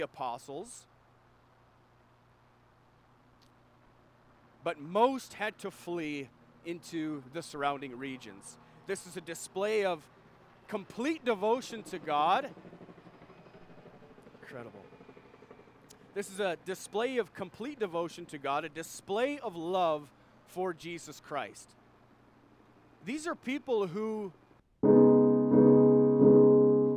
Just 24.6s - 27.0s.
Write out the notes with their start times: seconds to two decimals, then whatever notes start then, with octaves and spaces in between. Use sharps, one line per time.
24.83 C#3 G#3 B3 D#4
25.51 C#3 G#3 B3 D#4
26.19 C#3 G#3 B3 D#4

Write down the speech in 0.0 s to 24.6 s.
apostles, but most had to flee into the surrounding regions. This is a display of complete devotion to God. Incredible. This is a display of complete devotion to God, a display of love for Jesus Christ. These are people who